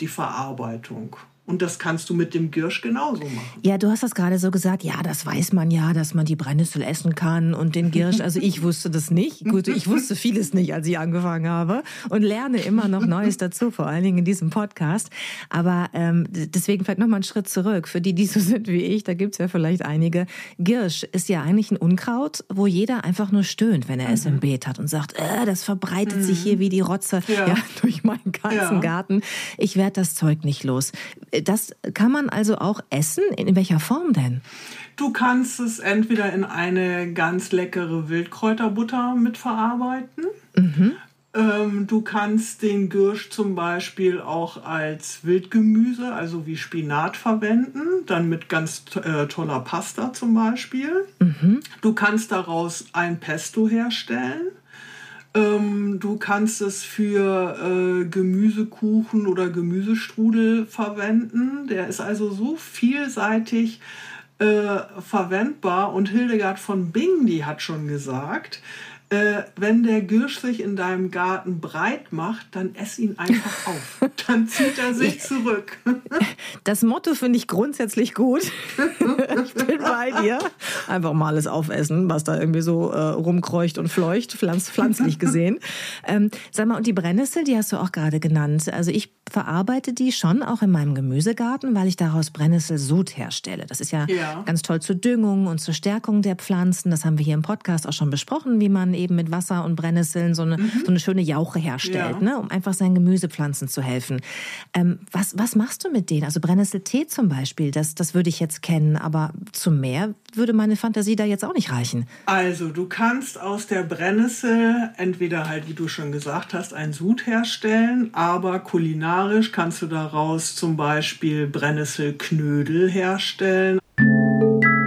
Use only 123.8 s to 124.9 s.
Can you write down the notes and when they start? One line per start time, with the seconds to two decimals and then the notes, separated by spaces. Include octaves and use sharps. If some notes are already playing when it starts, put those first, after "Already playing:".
123.98 C#3 A3 C4 A6
124.41 A4
124.62 E6 G#6 B6